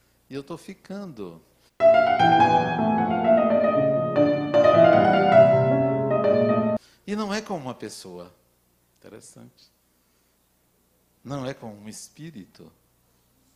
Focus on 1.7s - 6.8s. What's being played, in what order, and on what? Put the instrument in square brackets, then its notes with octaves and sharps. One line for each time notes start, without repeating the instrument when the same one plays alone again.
[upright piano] E5
F5
F#5
E3 G5
G5
E2 G#5
F#3
A3
F3 F#5
F5
A#3
E5
A3 D#5
D5
A3
D#5
C#3
F3
D3 D5
D3
F4 D5
D#5
E3 E5
F5
G3 F#5
F#5
G3 F5
C3 E5
C3
C#4
G#3
G#3 D#5
D5
A#2
A3 D#5